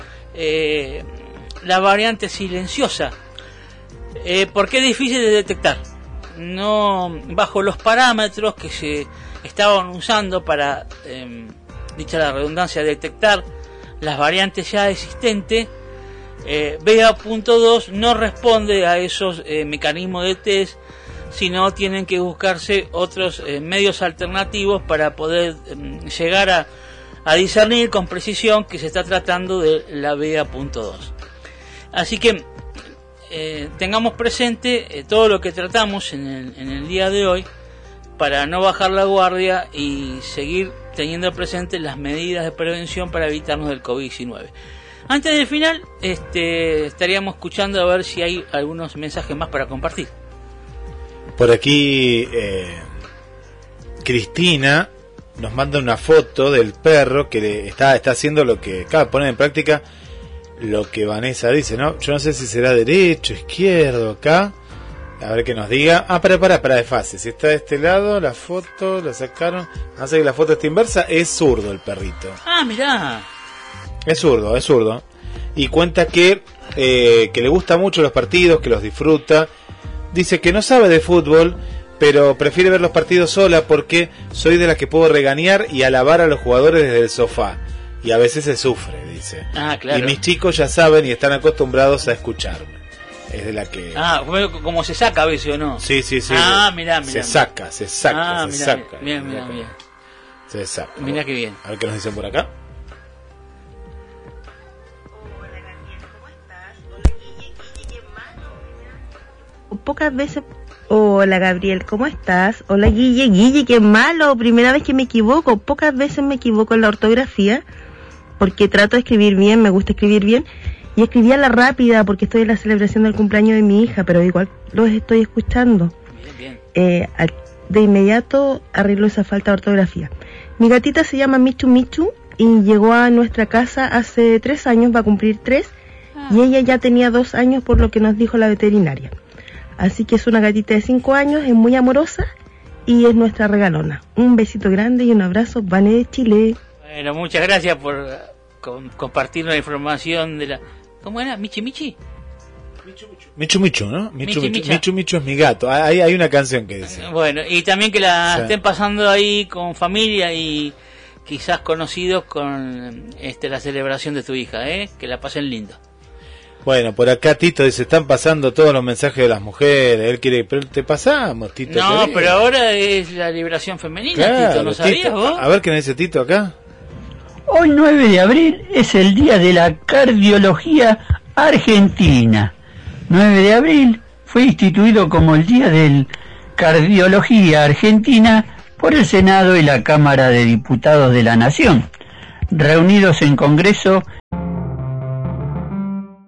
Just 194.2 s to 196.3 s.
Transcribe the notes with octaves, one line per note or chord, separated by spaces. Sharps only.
D2 F3
C3
C3
C3
D2 F3
D3
D2
F3
G3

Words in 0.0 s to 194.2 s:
eh, la variante silenciosa. Eh, porque es difícil de detectar. No bajo los parámetros que se estaban usando para, eh, dicha redundancia, detectar las variantes ya existentes. Eh, BA.2 no responde a esos eh, mecanismos de test, sino tienen que buscarse otros eh, medios alternativos para poder em, llegar a, a discernir con precisión que se está tratando de la BA.2. Así que eh, tengamos presente eh, todo lo que tratamos en el, en el día de hoy para no bajar la guardia y seguir teniendo presente las medidas de prevención para evitarnos del COVID-19. Antes del final, este, estaríamos escuchando a ver si hay algunos mensajes más para compartir. Por aquí, eh, Cristina nos manda una foto del perro que está, está haciendo lo que, claro, pone en práctica lo que Vanessa dice, ¿no? Yo no sé si será derecho, izquierdo, acá. A ver que nos diga. Ah, para, para, para, de fase. Si está de este lado, la foto, la sacaron. Hace que la foto esté inversa. Es zurdo el perrito. Ah, mirá. Es zurdo, es zurdo. Y cuenta que, eh, que le gusta mucho los partidos, que los disfruta. Dice que no sabe de fútbol, pero prefiere ver los partidos sola porque soy de las que puedo regañar y alabar a los jugadores desde el sofá. Y a veces se sufre, dice. Ah, claro. Y mis chicos ya saben y están acostumbrados a escucharme. Es de la que... Ah, como, se saca a veces o no. Sí, sí, sí. Ah, mirá, mirá. Se saca, se saca, Ah, se mirá, saca. mirá, mirá, mirá. Se saca. Mirá qué bien. A ver qué nos dicen por acá. pocas veces. Hola Gabriel, ¿cómo estás? Hola Guille, Guille, qué malo, primera vez que me equivoco, pocas veces me equivoco en la ortografía, porque trato de escribir bien, me gusta escribir bien, y escribí a la rápida porque estoy en la celebración del cumpleaños de mi hija, pero igual los estoy escuchando. Eh, al- de inmediato arreglo esa falta de ortografía. Mi gatita se llama Michu Michu y llegó a nuestra casa hace tres años, va a cumplir tres, y ella ya tenía dos años por lo que nos dijo la veterinaria. Así que es una gatita de cinco años, es muy amorosa y es nuestra regalona. Un besito grande y un abrazo, Vane de Chile. Bueno, muchas gracias por eh, com- compartir la información de la... ¿Cómo era? ¿Michi Michi? Michu Michu, ¿no? Michu Michu. Michu Michu es mi gato. Hay, hay una canción que dice. Bueno, y también que la Sí. estén pasando ahí con familia y quizás conocidos con este la celebración de tu hija, ¿eh? Que la pasen lindo. Bueno, por acá Tito dice, están pasando todos los mensajes de las mujeres. Él quiere, pero te pasamos, Tito. No, pero ahora es la liberación femenina, Claro, Tito, ¿no sabías Tito. vos? A ver qué nos dice Tito acá. Hoy 9 de abril es el día de la cardiología argentina. 9 de abril fue instituido como el día de cardiología argentina por el Senado y la Cámara de Diputados de la Nación, reunidos en Congreso